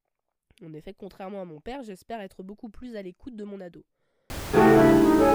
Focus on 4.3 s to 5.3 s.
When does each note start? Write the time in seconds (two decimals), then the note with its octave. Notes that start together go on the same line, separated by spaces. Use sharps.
4.53 C#3 E3 A3 F#4 G4 G5
4.75 G2 E4 E5
4.97 D#4
5.19 A4 C#5 G#5